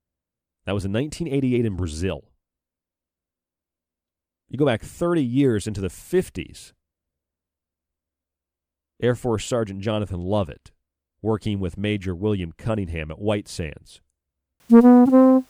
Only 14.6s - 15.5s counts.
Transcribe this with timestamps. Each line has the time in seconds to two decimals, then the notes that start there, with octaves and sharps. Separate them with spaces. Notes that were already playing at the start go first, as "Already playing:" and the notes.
14.70 A#3
14.82 B3
15.07 C#4
15.11 C4